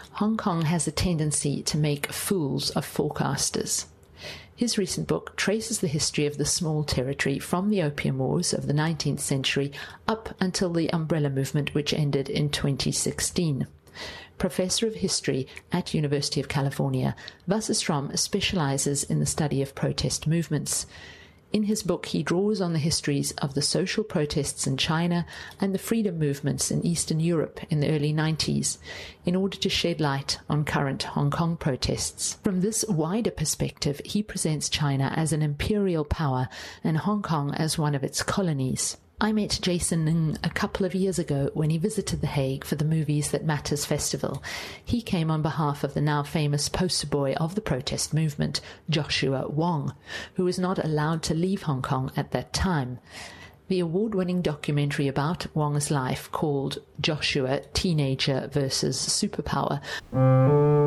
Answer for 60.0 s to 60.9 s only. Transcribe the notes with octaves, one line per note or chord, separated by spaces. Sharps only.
C3
D3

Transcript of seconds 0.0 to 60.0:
Hong Kong has a tendency to make fools of forecasters. His recent book traces the history of the small territory from the Opium Wars of the 19th century up until the Umbrella Movement, which ended in 2016 professor of history at University of California, Wasserstrom specializes in the study of protest movements. In his book, he draws on the histories of the social protests in China and the freedom movements in Eastern Europe in the early 90s in order to shed light on current Hong Kong protests. From this wider perspective, he presents China as an imperial power and Hong Kong as one of its colonies. I met Jason Ng a couple of years ago when he visited The Hague for the Movies That Matters festival. He came on behalf of the now famous poster boy of the protest movement, Joshua Wong, who was not allowed to leave Hong Kong at that time. The award winning documentary about Wong's life, called Joshua Teenager versus Superpower,